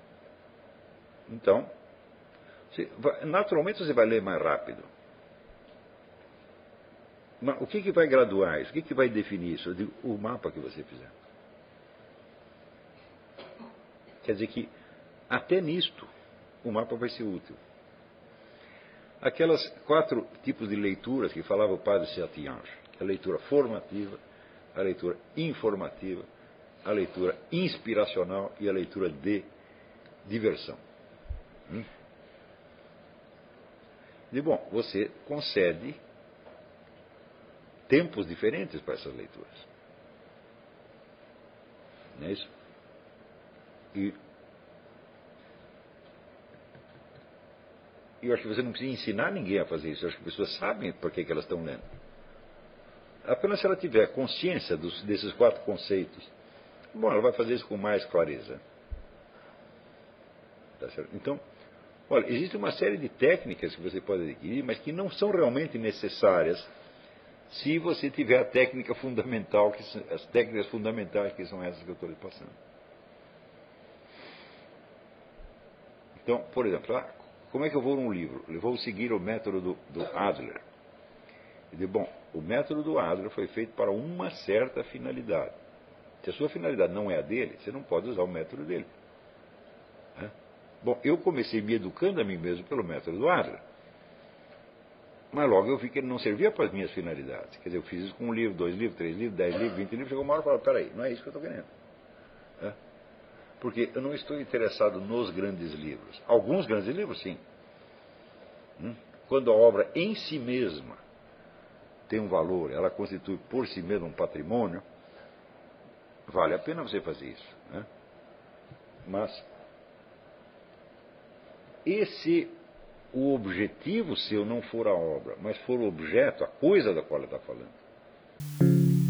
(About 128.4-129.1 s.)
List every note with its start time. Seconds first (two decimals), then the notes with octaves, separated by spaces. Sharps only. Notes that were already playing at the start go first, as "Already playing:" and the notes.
Already playing: D3
128.61 C#3 F3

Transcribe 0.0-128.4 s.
Então, naturalmente você vai ler mais rápido. Mas o que, que vai graduar isso? O que, que vai definir isso? Digo, o mapa que você fizer. Quer dizer que até nisto o mapa vai ser útil. Aquelas quatro tipos de leituras que falava o padre Sertiange, a leitura formativa, a leitura informativa, a leitura inspiracional e a leitura de diversão. Hum? E bom, você concede tempos diferentes para essas leituras. Não é isso? E eu acho que você não precisa ensinar ninguém a fazer isso. Eu acho que as pessoas sabem por que, que elas estão lendo. Apenas se ela tiver consciência dos, desses quatro conceitos, bom, ela vai fazer isso com mais clareza. Tá então, olha, existe uma série de técnicas que você pode adquirir, mas que não são realmente necessárias se você tiver a técnica fundamental, que as técnicas fundamentais que são essas que eu estou lhe passando. Então, por exemplo, ah, como é que eu vou num livro? Eu vou seguir o método do, do Adler. E digo, bom, o método do Adler foi feito para uma certa finalidade. Se a sua finalidade não é a dele, você não pode usar o método dele. Bom, eu comecei me educando a mim mesmo pelo método do Adler. Mas logo eu vi que ele não servia para as minhas finalidades. Quer dizer, eu fiz isso com um livro, dois livros, três livros, dez livros, vinte livros. Chegou uma hora e falou: peraí, não é isso que eu estou querendo. É? Porque eu não estou interessado nos grandes livros. Alguns grandes livros, sim. Hum? Quando a obra em si mesma tem um valor, ela constitui por si mesma um patrimônio, vale a pena você fazer isso. Né? Mas, esse o objetivo seu não for a obra, mas for o objeto, a coisa da qual ele está falando.